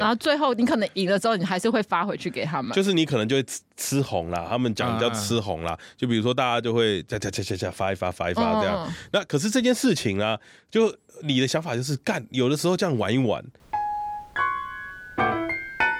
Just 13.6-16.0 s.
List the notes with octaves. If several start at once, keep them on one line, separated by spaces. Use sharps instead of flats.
G#5
C6 C#6 F#6 G#6
C#2 A2 F#5 D6 G6 C#7
E4
C7
A5 A#5 F#6 A6 C#7 D#7